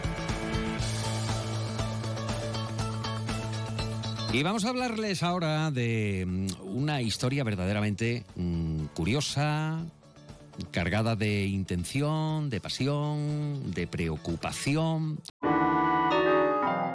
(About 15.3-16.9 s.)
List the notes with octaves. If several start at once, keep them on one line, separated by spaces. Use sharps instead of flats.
D#2 D3 E3 D4 F#5 B5
D#4 F#4 D5 A#5 D#6
D4 G#4
B2 E3 F#3 C4 F5 G5 B5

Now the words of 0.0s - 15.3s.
Y vamos a hablarles ahora de mm, una historia verdaderamente mm, curiosa, cargada de intención, de pasión, de preocupación.